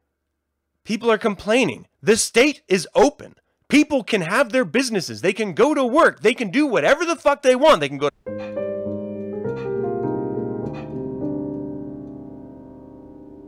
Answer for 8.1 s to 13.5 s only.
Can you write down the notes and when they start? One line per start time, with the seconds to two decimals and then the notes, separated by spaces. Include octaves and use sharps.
8.26 G#2 C5
8.56 G3 D5
8.86 G#2
9.15 G3
9.33 G#4
9.44 C2 A#4
9.65 G4
9.74 A#2 G#3
9.84 F4
10.03 C2 D#4
10.33 A#2 G#3
10.62 D2
10.92 C3 G3
11.21 D2 D4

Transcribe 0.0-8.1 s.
people are complaining. The state is open. People can have their businesses. They can go to work. They can do whatever the fuck they want. They can go